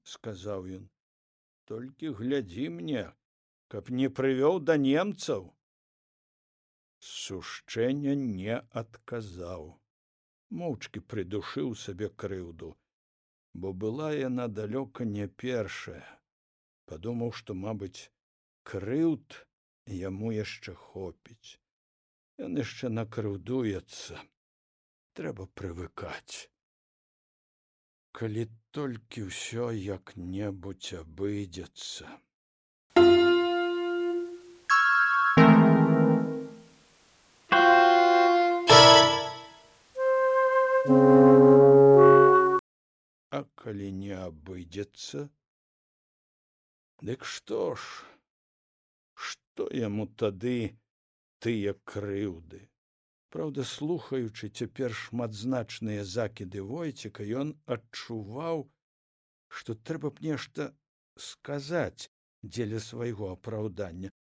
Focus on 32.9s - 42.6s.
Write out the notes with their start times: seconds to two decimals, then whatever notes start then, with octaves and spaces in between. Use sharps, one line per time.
32.96 F4
34.70 C#6 E6 F6 G6 G#6
35.37 D#3 E3 G#3 A3 C4 A#4
37.52 F4 F#4 C5 G5
38.70 E4 A4 A#4 D5 A5 B5 G#6
39.97 C5
40.87 C#3 C4
41.94 F#4